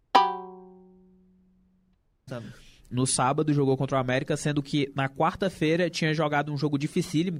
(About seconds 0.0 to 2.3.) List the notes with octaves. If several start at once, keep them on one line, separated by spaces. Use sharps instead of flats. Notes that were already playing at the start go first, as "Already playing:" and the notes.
F#3 G4 B5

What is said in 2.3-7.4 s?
Sábado no sábado jogou contra o América, sendo que na quarta-feira tinha jogado um jogo dificílimo